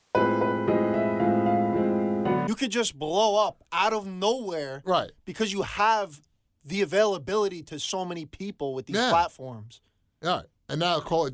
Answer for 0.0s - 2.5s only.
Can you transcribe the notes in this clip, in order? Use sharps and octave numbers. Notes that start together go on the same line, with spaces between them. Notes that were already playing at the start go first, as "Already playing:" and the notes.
A2 F3 G#3 C4 B4
B4
A2 F3 G#3 C4 D#5
E5
A2 F3 G#3 C4 F5
F5
A2 F3 G#3 C4
D3 F#3 B3 F#5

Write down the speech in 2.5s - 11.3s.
you could just blow up out of nowhere right. because you have the availability to so many people with these Yeah. platforms. Yeah. And now call it.